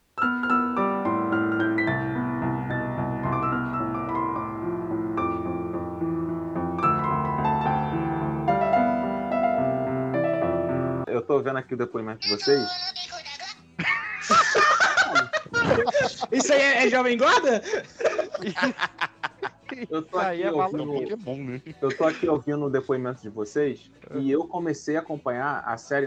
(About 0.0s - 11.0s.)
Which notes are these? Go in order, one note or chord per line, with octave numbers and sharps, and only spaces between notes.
E6
B3 F6
F6
B3 E6
G3 D6
A2 C6
A2 F6
F6
A2 G6
B6
C2 A6
B3
C2
B2 A6
C2
C2 C6
D6
E6
B3 F6
E6
A2
D6
A2 B5
C6
A2 D6
F3
A2
F2 D6
F2
F2
E3
E3
F2
D6
D2 E6
B5
C6
D2
B5
D2
A5
A5
D2 G5
E3
D2
G3 F5
E5
B3 F5
G3
B3 E5
F5
C3 E5
C3
E3 D5
E5
D5
F2 E5
D5
C3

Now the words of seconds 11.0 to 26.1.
eu tô vendo aqui o depoimento de vocês. Isso aí é, é Jovem Guarda? Eu tô aqui é ouvindo- é bom, né? Eu tô aqui ouvindo o depoimento de vocês e eu comecei a acompanhar a série